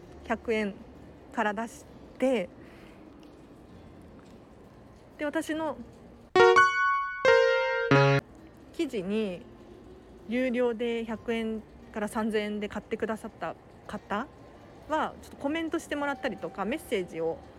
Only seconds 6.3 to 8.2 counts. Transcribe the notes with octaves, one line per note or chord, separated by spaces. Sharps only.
F#4 A#4
C#6 F#6
A#4 C5
C#3 C#4